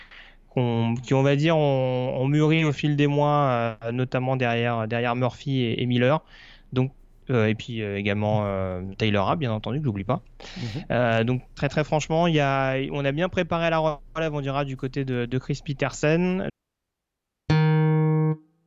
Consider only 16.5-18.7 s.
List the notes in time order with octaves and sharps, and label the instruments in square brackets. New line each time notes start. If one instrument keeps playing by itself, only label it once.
[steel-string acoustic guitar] D#3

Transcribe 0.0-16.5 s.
qui on va dire ont, mûri au fil des mois, notamment derrière derrière Murphy et, et Miller. Donc euh, et puis euh, également euh, Taylor A, bien entendu, que j'oublie pas. Mhm. donc très très franchement, il y a, on a bien préparé la relève, on dira, du côté de, de Chris Peterson.